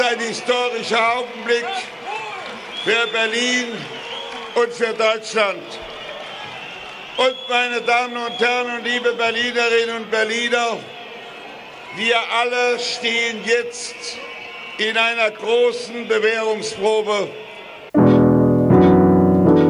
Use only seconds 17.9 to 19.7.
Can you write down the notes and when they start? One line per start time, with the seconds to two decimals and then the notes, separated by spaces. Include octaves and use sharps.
17.94 E2 B2 G#3 D4
18.70 F#2 E3 B3 D4 F#4
19.44 E3 B3 D4 F#4 A4